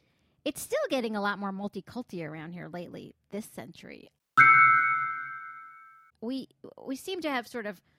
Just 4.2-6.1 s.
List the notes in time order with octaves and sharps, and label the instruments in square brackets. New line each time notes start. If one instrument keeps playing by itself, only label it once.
[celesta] E6 F#6 G6 C7 C#7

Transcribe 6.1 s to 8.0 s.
We we seem to have sort of